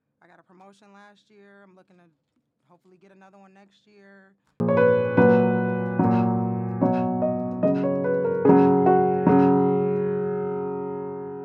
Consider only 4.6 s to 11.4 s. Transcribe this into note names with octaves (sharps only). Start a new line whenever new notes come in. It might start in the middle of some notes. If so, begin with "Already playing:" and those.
Already playing: A#2 F3 G#4
C#5
B4
A#2 F#3 B4
F#3
A#2
B2 F#3 C#5
D#5
C#3 F#3 D#5
C#5
B4
A#4
C#3 F#3 G#4
F#4
C#3 F#3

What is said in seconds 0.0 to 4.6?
I got a promotion last year. I'm looking to hopefully get another one next year